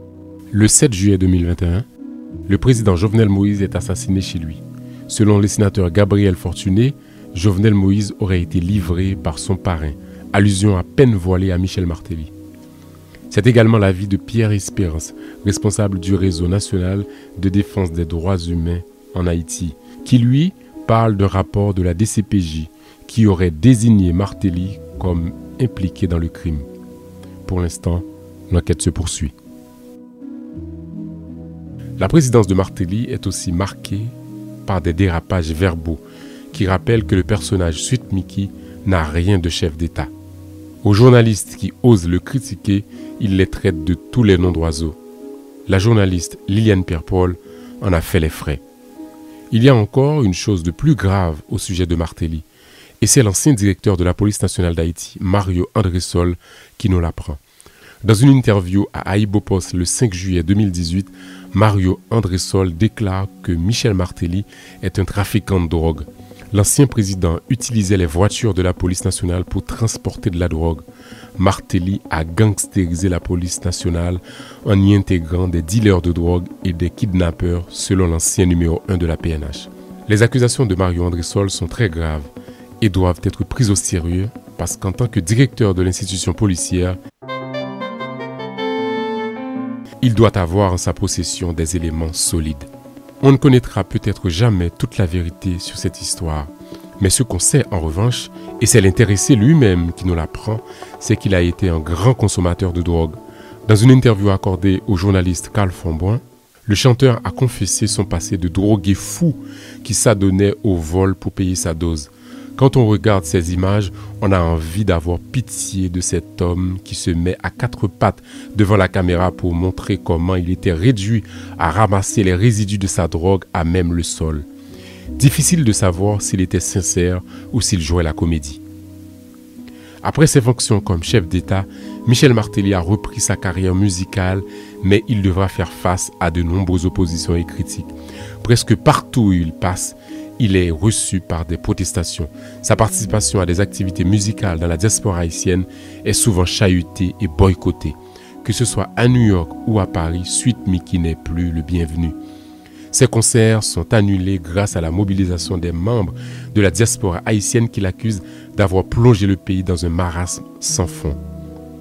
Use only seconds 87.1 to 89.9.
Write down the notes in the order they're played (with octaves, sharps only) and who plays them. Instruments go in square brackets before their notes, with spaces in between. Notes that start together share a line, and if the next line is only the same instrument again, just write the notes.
[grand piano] C3
[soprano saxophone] C5
[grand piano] C3
[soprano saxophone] D5
[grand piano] G3
[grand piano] A#3 [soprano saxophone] C5
[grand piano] C3 [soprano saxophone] C5
[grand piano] C3 [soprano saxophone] A#4
[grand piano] G3 [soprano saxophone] A4
[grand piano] C4 [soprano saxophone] A4
[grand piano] A#2
A#2
A3
C4
A#2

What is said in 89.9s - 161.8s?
il doit avoir en sa possession des éléments solides. On ne connaîtra peut-être jamais toute la vérité sur cette histoire, mais ce qu'on sait en revanche, et c'est l'intéressé lui-même qui nous l'apprend, c'est qu'il a été un grand consommateur de drogue. Dans une interview accordée au journaliste Carl Fonboin, le chanteur a confessé son passé de drogué fou qui s'adonnait au vol pour payer sa dose. Quand on regarde ces images, on a envie d'avoir pitié de cet homme qui se met à quatre pattes devant la caméra pour montrer comment il était réduit à ramasser les résidus de sa drogue à même le sol. Difficile de savoir s'il était sincère ou s'il jouait la comédie. Après ses fonctions comme chef d'État, Michel Martelly a repris sa carrière musicale, mais il devra faire face à de nombreuses oppositions et critiques. Presque partout où il passe, il est reçu par des protestations. Sa participation à des activités musicales dans la diaspora haïtienne est souvent chahutée et boycottée. Que ce soit à New York ou à Paris, Suite Mickey n'est plus le bienvenu. Ses concerts sont annulés grâce à la mobilisation des membres de la diaspora haïtienne qui l'accusent d'avoir plongé le pays dans un marasme sans fond.